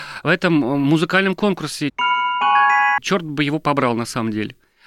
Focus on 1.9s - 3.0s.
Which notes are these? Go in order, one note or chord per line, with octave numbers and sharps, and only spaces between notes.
B5 F6 C#7 F7
G#5 C#6 F#6 D#7 F#7
G#6
B6 D#7